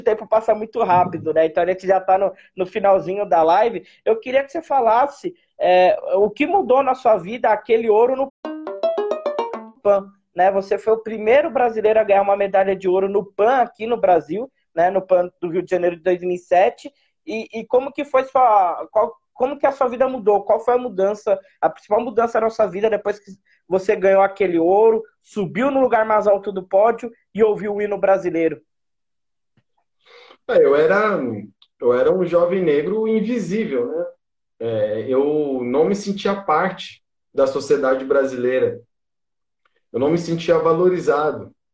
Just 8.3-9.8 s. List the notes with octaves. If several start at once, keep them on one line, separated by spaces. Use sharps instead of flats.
D#4
G3
E5
G#4
D#5
D5
A#4
A3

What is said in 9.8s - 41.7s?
PAN. Né? Você foi o primeiro brasileiro a ganhar uma medalha de ouro no PAN aqui no Brasil, né? no PAN do Rio de Janeiro de 2007. E, e como que foi sua. Qual, como que a sua vida mudou? Qual foi a mudança, a principal mudança da sua vida depois que você ganhou aquele ouro, subiu no lugar mais alto do pódio e ouviu o hino brasileiro? É, eu era, eu era um jovem negro invisível, né? É, eu não me sentia parte da sociedade brasileira. Eu não me sentia valorizado.